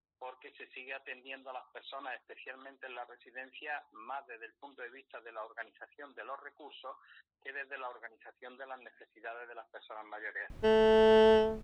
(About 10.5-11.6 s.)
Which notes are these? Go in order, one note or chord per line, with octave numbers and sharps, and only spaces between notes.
A3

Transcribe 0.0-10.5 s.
porque se sigue atendiendo a las personas, especialmente en la residencia, más desde el punto de vista de la organización de los recursos que desde la organización de las necesidades de las personas mayores.